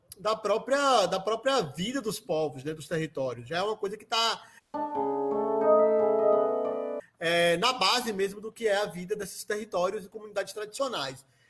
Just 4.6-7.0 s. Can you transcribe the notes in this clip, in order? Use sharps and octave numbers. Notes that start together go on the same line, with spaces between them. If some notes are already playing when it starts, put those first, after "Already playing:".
D4
C#3
A3
D#4
E5
C#3
D#5
B3
D5